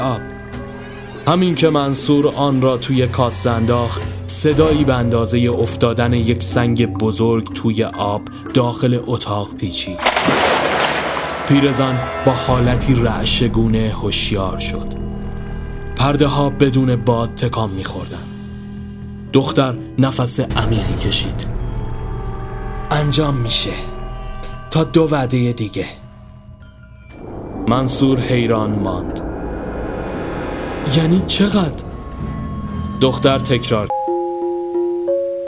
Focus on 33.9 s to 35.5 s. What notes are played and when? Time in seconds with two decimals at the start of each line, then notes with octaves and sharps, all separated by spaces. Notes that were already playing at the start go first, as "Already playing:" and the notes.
Already playing: C5 G#5
34.08 F4
34.42 F4
34.74 F4
35.08 C#5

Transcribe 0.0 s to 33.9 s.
آب. همین که منصور آن را توی کاسه انداخت صدایی به اندازه افتادن یک سنگ بزرگ توی آب داخل اتاق پیچی پیرزن با حالتی رعشگونه هوشیار شد. پرده ها بدون باد تکان میخوردن دختر نفس عمیقی کشید. انجام میشه. تا دو وعده دیگه. منصور حیران ماند. یعنی چقدر؟ دختر تکرار